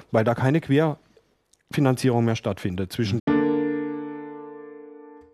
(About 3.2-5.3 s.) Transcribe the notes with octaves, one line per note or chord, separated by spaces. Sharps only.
D3 A#3 D4